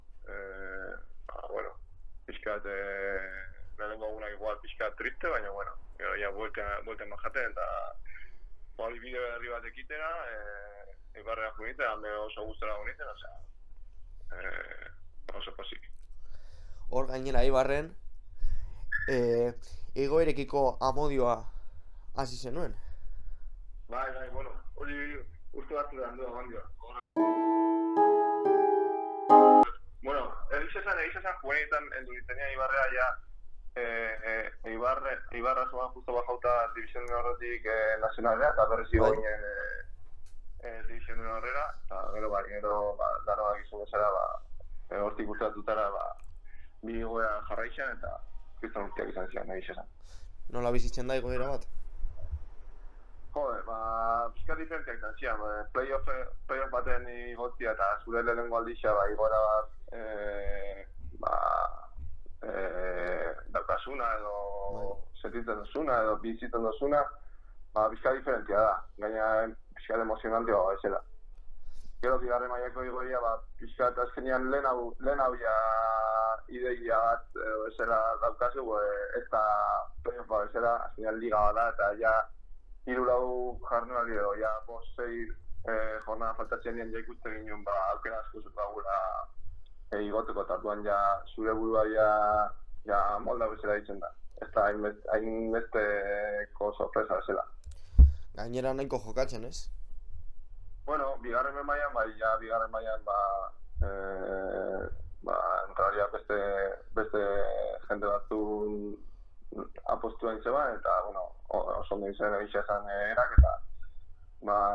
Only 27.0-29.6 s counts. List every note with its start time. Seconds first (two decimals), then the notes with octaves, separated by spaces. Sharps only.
27.16 E4 A4
27.96 G#4
28.45 G4
29.29 C4 D#4 G#4